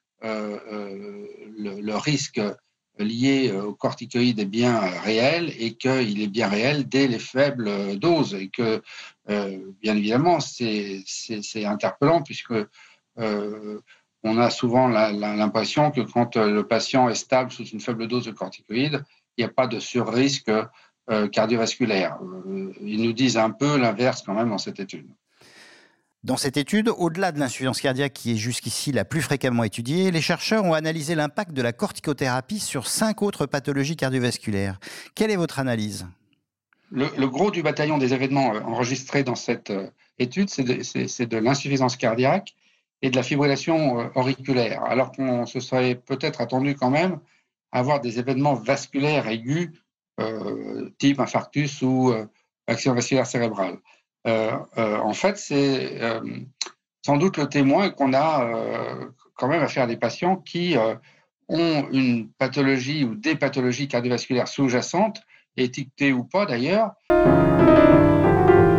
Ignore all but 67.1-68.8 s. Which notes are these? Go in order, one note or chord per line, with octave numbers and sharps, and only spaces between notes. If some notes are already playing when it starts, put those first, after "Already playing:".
Already playing: D#4 F4
F#2 C#3 E3
F2 C3 F3 E4
D#4
D4 E4
G2 D#3
G2 D3 F3 G4
F#4
F4 G4
A2 E3